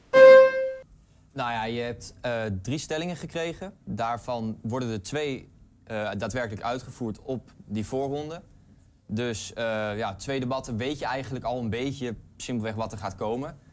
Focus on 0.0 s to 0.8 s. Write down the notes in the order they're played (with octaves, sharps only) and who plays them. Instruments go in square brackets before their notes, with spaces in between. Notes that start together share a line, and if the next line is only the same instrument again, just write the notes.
[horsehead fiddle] C5